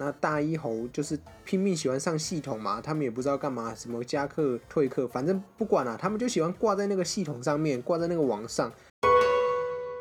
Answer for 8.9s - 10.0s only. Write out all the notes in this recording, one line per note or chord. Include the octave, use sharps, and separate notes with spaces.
B4 C#6
C#5